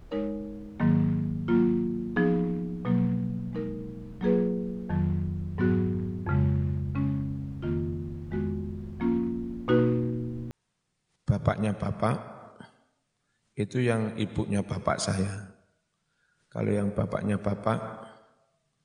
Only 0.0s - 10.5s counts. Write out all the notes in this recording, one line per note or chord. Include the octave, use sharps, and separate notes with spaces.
G#3 D#4 A#4 C#5
G#2 D#3 F#3 A#3
F#3 A#3 F4
F3 B3 D#4 G#4
B2 F#3 A#3
G#3 D#4 A#4
F#3 A#3 F4 G#4 B4
F2 D#3 F#3
G#2 F#3 B3 F#4
F2 C#3 G#3
C#3 G#3 C#4
F2 D#3 A#3 F4
F2 D#3 G#3 B3 F#4
F3 A#3 C#4 F4
B2 A#3 D#4 F#4 B4